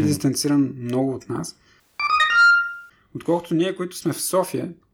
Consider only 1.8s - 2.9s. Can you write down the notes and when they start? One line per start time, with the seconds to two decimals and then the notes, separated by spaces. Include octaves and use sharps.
2.00 D6
2.10 D#6
2.20 A#6
2.30 F6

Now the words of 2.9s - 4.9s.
отколкото ние, които сме в София,